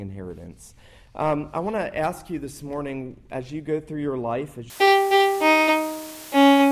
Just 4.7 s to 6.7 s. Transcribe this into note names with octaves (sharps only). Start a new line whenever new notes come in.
G4
G4
D#4
C#4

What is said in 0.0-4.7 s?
inheritance. Um, I want to ask you this morning, as you go through your life, as